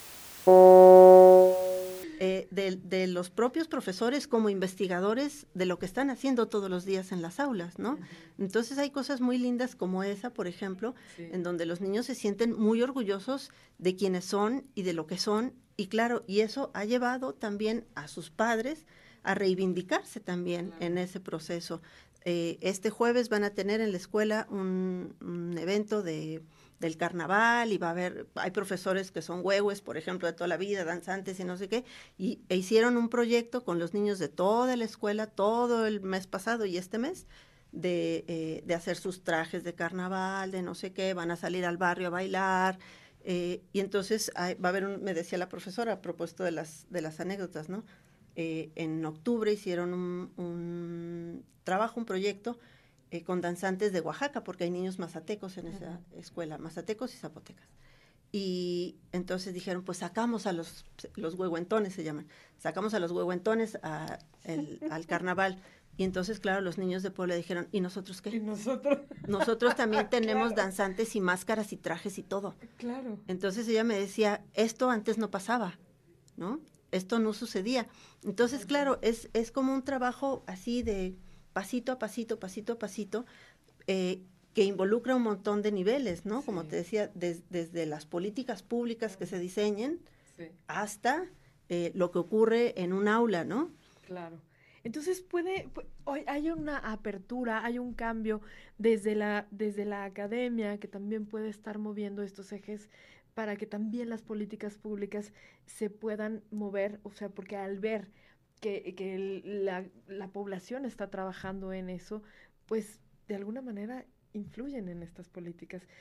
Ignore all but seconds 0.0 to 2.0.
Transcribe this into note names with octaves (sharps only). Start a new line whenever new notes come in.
F#3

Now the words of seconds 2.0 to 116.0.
eh, de, de, los propios profesores como investigadores de lo que están haciendo todos los días en las aulas, ¿no? Entonces hay cosas muy lindas como esa, por ejemplo, sí. en donde los niños se sienten muy orgullosos de quienes son y de lo que son, y claro, y eso ha llevado también a sus padres a reivindicarse también claro. en ese proceso. Eh, este jueves van a tener en la escuela un, un evento de del carnaval y va a haber, hay profesores que son huehues, por ejemplo, de toda la vida, danzantes y no sé qué, y e hicieron un proyecto con los niños de toda la escuela todo el mes pasado y este mes de, eh, de hacer sus trajes de carnaval, de no sé qué, van a salir al barrio a bailar, eh, y entonces va a haber, me decía la profesora a propósito de las, de las anécdotas, ¿no? Eh, en octubre hicieron un trabajo, un proyecto, eh, con danzantes de Oaxaca, porque hay niños mazatecos en esa uh -huh. escuela, mazatecos y zapotecas. Y entonces dijeron, pues sacamos a los, los huehuentones, se llaman, sacamos a los huehuentones a el, al carnaval. Y entonces, claro, los niños de Puebla dijeron, ¿y nosotros qué? ¿Y nosotros? Nosotros también tenemos claro. danzantes y máscaras y trajes y todo. Claro. Entonces ella me decía, esto antes no pasaba, ¿no? Esto no sucedía. Entonces, claro, es, es como un trabajo así de pasito a pasito, pasito a pasito, eh, que involucra un montón de niveles, ¿no? Sí. Como te decía, des, desde las políticas públicas que se diseñen sí. hasta eh, lo que ocurre en un aula, ¿no? Claro. Entonces puede, hoy hay una apertura, hay un cambio desde la, desde la academia que también puede estar moviendo estos ejes para que también las políticas públicas se puedan mover, o sea, porque al ver que, que el, la, la, población está trabajando en eso, pues de alguna manera influyen en estas políticas.